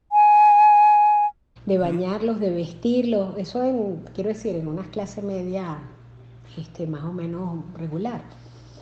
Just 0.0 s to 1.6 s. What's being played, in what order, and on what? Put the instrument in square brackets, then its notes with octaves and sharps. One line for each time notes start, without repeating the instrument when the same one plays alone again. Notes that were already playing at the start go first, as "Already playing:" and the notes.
[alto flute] G#5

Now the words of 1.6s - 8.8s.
bañarlos, de vestirlos. Eso en, quiero decir, en una clase media este, más o menos regular.